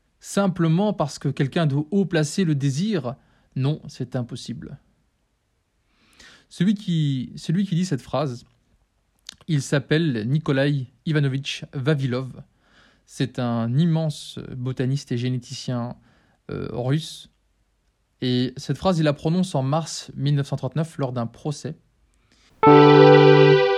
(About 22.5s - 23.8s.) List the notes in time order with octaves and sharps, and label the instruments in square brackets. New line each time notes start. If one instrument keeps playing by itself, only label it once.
[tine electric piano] D3 A4 [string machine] G4 B4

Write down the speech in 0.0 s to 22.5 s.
simplement parce que quelqu'un de haut placé le désire, non, c'est impossible. Celui qui, celui dit cette phrase, il s'appelle Nikolai Ivanovitch Vavilov. C'est un immense botaniste et généticien euh, russe. Et cette phrase, il la prononce en mars 1939 lors d'un procès.